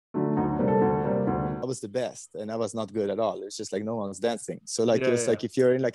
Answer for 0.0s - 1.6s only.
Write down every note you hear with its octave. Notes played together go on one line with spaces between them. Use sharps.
D3 F#3 A3
D2 D#4
D4
C3 G3 A#3
A4
D2
C3 G3 A#3
D2